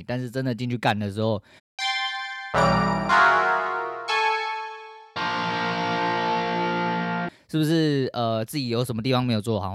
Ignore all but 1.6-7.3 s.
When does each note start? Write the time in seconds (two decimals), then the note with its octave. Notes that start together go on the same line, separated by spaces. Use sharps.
1.79 G5 C6 A6
2.54 B1 E3 G3 A#5 D7
3.09 F4 F#4 G#4 A#4 E5
4.08 A4 G#5 C#6
5.16 F3 A#3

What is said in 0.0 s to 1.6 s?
但是真的进去干的时候，